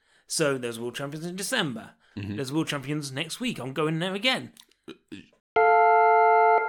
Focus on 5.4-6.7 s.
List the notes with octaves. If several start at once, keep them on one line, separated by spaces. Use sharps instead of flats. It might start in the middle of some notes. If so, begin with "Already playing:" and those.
A4 F5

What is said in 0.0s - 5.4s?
So there's world champions in December. Mm-hmm. There's world champions next week. I'm going there again.